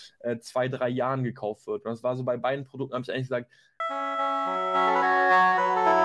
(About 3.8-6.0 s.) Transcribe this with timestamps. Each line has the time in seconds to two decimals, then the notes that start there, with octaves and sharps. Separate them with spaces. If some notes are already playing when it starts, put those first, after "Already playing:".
Already playing: E5
3.90 C#4
4.18 C#4
4.46 F#3
4.74 C#4
4.87 A4
4.94 B4
5.02 F#4 C#5
5.30 F#3
5.57 F#3 B4
5.76 A4
5.85 E4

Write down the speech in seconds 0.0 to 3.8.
äh, zwei, drei Jahren gekauft wird. Und das war so bei beiden Produkten, habe ich eigentlich gesagt,